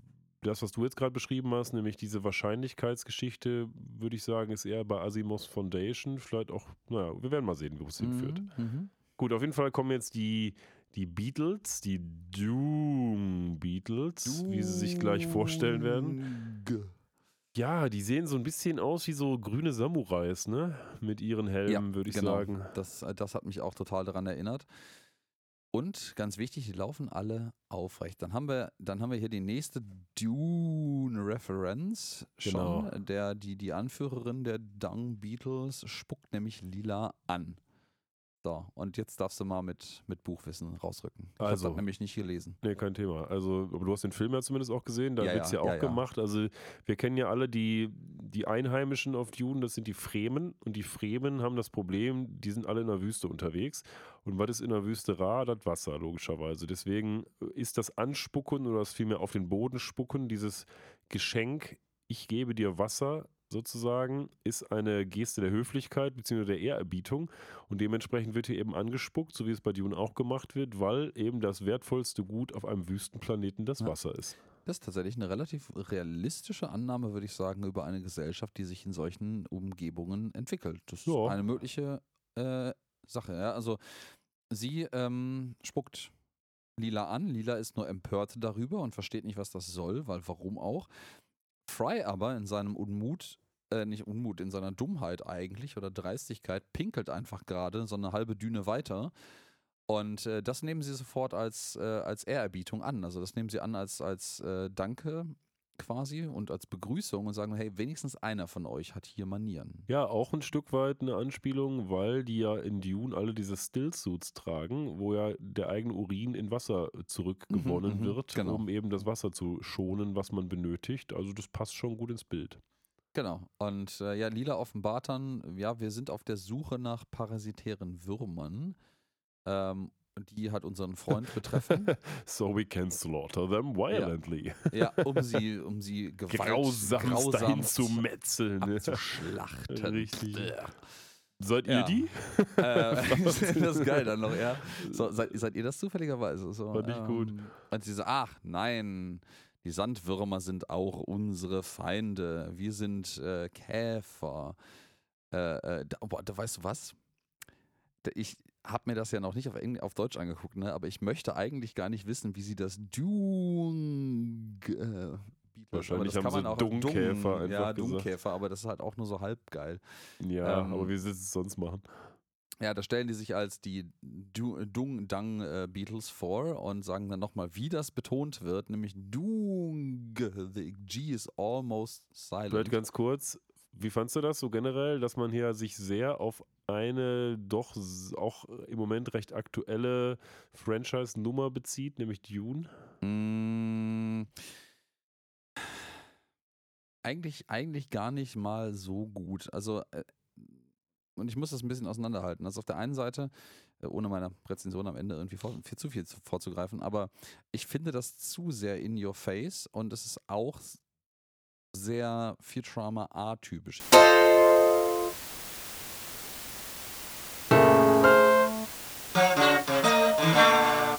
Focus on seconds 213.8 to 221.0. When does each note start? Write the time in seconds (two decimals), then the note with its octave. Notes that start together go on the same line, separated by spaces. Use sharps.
213.92 F4 A4 C5 D#5
217.51 F#1 A#2 C#3 A3 G#4
218.04 C5 F6
219.15 F3
219.37 C#3 F#4
219.67 C3
219.84 A3 D#5
220.18 D3 D#3
220.33 A#2 D3 A3